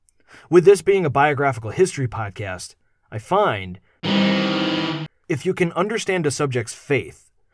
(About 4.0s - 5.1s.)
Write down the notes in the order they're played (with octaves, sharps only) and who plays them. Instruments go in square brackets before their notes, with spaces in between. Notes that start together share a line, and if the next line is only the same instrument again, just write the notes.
[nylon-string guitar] D#3 G3 C4 [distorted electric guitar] E3 D#4